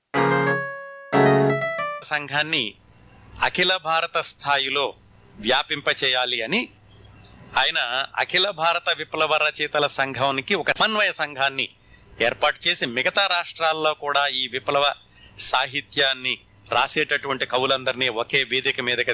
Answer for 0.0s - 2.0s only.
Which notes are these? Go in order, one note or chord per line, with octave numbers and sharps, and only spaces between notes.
C#3 F3 A#3 B4
C5
C#5
C#2 C#3 F#3 A3 E5
D#5
E5
E5
D5